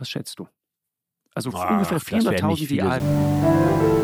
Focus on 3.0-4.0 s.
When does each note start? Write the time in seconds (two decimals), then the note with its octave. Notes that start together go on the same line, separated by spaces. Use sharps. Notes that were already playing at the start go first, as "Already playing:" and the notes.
Already playing: D2 G2 D5
3.17 G2
3.42 E3 E5
3.55 C5
3.62 F4
3.67 E3 G4
3.80 A4